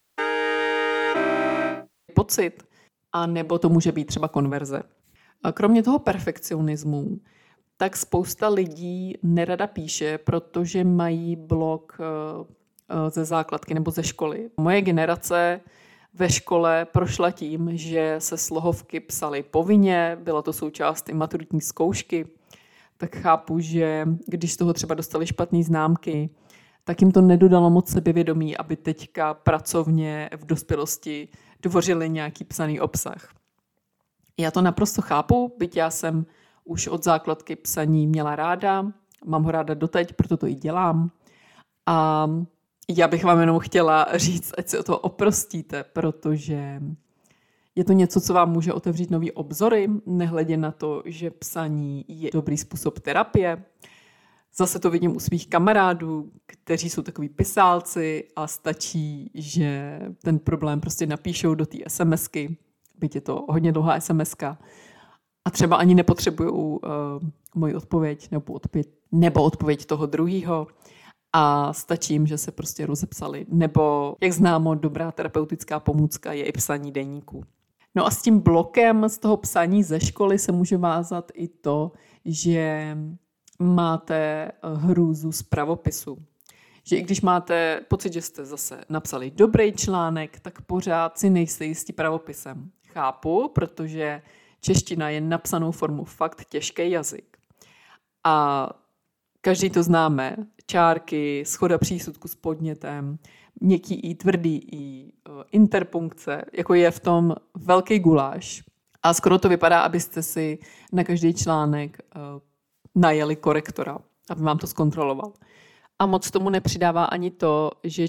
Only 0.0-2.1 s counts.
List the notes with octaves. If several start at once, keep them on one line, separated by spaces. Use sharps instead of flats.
D#4 G#4 A#4
C3 G3 D#4 E4